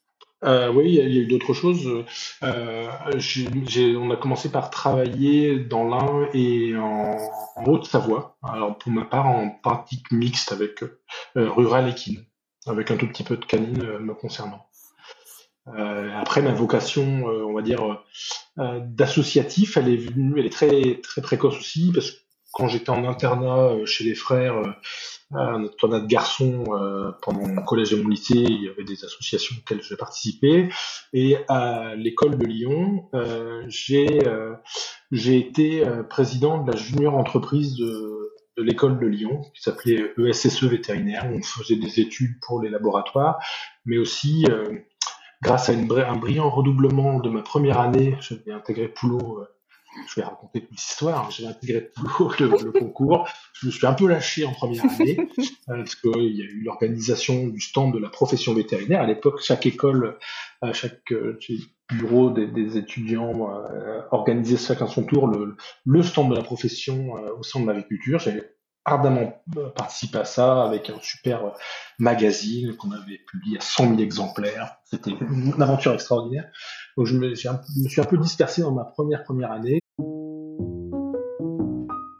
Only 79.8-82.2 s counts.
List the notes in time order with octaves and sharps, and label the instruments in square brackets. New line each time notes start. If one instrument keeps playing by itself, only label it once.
[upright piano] D#3
F2
C#4
B4
E3
B1
D#6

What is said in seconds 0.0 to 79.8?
Euh, oui, il y, a eu d'autres choses. Euh, on a commencé par travailler dans l'Ain et en, Haute-Savoie. Alors pour ma part, en pratique mixte avec euh, rural équine, avec un tout petit peu de canine euh, me concernant. après, ma vocation, on va dire, d'associatif, elle est venue, elle est très très précoce aussi, parce que quand j'étais en internat chez les frères, un internat de garçons euh, pendant mon collège et mon lycée, il y avait des associations auxquelles j'ai participé. Et à l'école de Lyon, euh, j'ai euh, j'ai été président de la junior entreprise de, de l'école de Lyon, qui s'appelait ESSE vétérinaire. On faisait des études pour les laboratoires, mais aussi grâce à une, un brillant redoublement de ma première année, j'avais intégré Poulot je vais raconter toute l'histoire. Hein. J'ai intégré le, le, concours. Je me suis un peu lâché en première année euh, parce qu'il y a eu l'organisation du stand de la profession vétérinaire. À l'époque, chaque école, euh, chaque euh, bureau des, étudiants organisait chacun son tour le, le stand de la profession au centre de l'agriculture. J'ai ardemment participé à ça avec un super magazine qu'on avait publié à 100 000 exemplaires. C'était une aventure extraordinaire. Donc je me, suis un peu dispersé dans ma première première année.